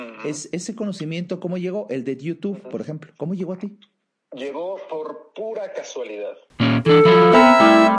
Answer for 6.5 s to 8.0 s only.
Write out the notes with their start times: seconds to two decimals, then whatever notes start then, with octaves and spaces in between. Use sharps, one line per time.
6.60 A#2 A#3 C#4
6.86 E3 D4 A4
7.05 F3 F#3 E4 F4
7.33 B3 C4 E4 A#4 E5
7.60 G3 A3 E4